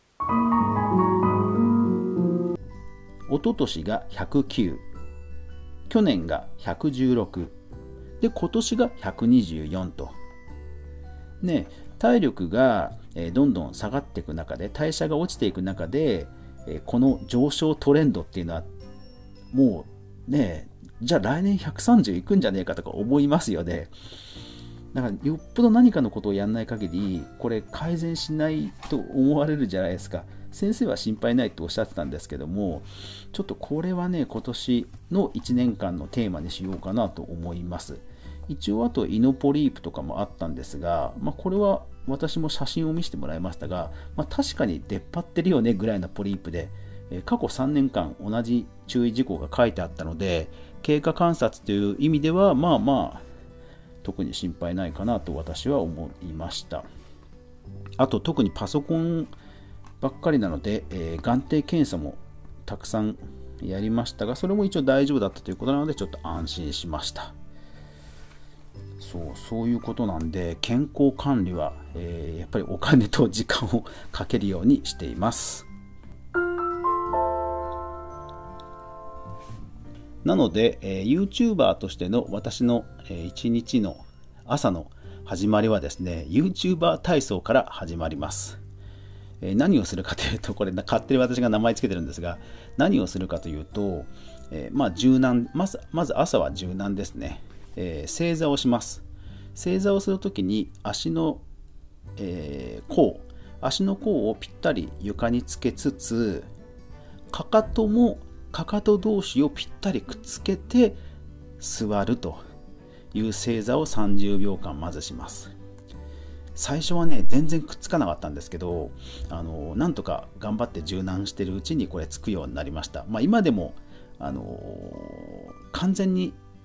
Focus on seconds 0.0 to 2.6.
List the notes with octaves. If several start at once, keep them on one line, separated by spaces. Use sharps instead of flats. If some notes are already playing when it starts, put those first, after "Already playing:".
C#6
A#3 B5 D#6
A#5 C#6
G#2
G#5 B5
F#3
A#5 C#6
G#2 B5 D#6
A#3
F#3
F3